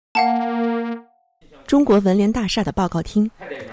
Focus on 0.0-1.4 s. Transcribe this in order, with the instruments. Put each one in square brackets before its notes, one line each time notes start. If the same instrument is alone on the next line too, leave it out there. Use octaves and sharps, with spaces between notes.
[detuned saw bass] A#3 [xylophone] F5 F#5 A5